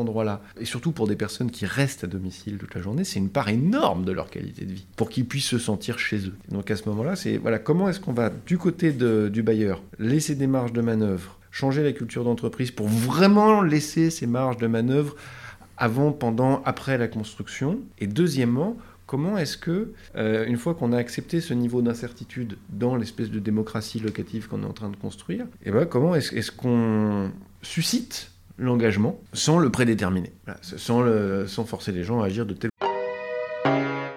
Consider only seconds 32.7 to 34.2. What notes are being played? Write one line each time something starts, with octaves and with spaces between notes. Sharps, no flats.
G3 G#4 B4 D#5 A#5
C#3 E4 G4 G#4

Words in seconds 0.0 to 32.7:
endroit-là. Et surtout pour des personnes qui restent à domicile toute la journée, c'est une part énorme de leur qualité de vie, pour qu'ils puissent se sentir chez eux. Donc à ce moment-là, c'est voilà, comment est-ce qu'on va du côté du bailleur laisser des marges de manœuvre, changer la culture d'entreprise pour vraiment laisser ces marges de manœuvre avant, pendant, après la construction? Et deuxièmement, comment est-ce que, euh, une fois qu'on a accepté ce niveau d'incertitude dans l'espèce de démocratie locative qu'on est en train de construire, et eh ben, comment est-ce qu'on suscite l'engagement sans le prédéterminer, sans, le, sans forcer les gens à agir de telle